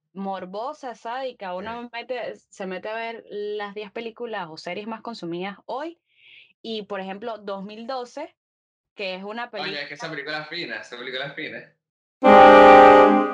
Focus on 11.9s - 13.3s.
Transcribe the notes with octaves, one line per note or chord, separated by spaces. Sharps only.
G#3 C4 D4 G4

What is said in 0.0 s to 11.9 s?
morbosa, sádica, uno mete, se mete a ver las 10 películas o series más consumidas hoy y por ejemplo 2012, que es una película, Oye, es que esa película es fina, esa película es fina.